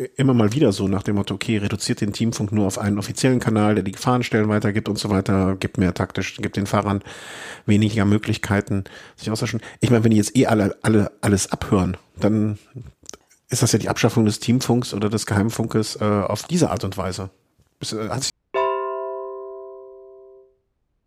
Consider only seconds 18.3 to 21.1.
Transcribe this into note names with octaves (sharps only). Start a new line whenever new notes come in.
G4 C5 E5 B5 C6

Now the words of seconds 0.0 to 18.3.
immer mal wieder so nach dem Motto, okay, reduziert den Teamfunk nur auf einen offiziellen Kanal, der die Gefahrenstellen weitergibt und so weiter, gibt mehr taktisch, gibt den Fahrern weniger Möglichkeiten, sich auszutauschen. Ich meine, wenn die jetzt eh alle, alle alles abhören, dann ist das ja die Abschaffung des Teamfunks oder des Geheimfunkes äh, auf diese Art und Weise. Äh, hat sich